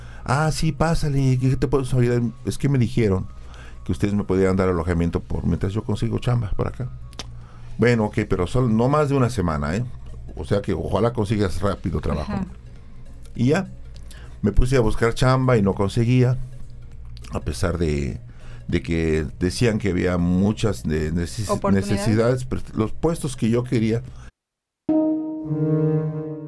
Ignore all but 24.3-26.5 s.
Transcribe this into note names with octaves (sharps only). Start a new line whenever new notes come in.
D#4
D3 D#3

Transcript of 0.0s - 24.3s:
Ah, sí, pásale, ¿qué te puedo ayudar? Es que me dijeron que ustedes me podían dar alojamiento por mientras yo consigo chamba para acá. Bueno, ok, pero solo, no más de una semana, ¿eh? O sea que ojalá consigas rápido trabajo. Y ya, me puse a buscar chamba y no conseguía, a pesar de, de que decían que había muchas necesidades, pero los puestos que yo quería